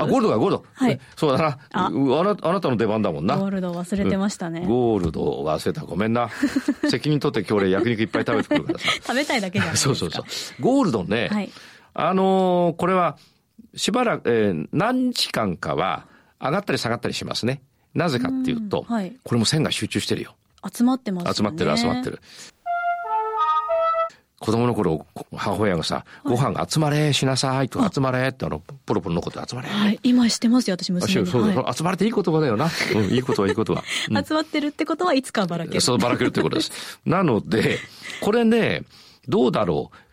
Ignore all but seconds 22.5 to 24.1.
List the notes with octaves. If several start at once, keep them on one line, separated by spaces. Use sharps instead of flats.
F5
A4
A#5 D#6
E5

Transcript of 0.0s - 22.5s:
あ、ゴールドはゴールド。はい。そうだなあ。あな、あなたの出番だもんな。ゴールド忘れてましたね。うん、ゴールド忘れた。ごめんな。責任取って今日俺焼肉いっぱい食べてくるからさ。食べたいだけじゃないですか。そうそうそう。ゴールドね。はい。あのー、これは、しばらく、えー、何日間かは上がったり下がったりしますね。なぜかっていうと、はい、これも線が集中してるよ。集まってますね。集まってる、集まってる。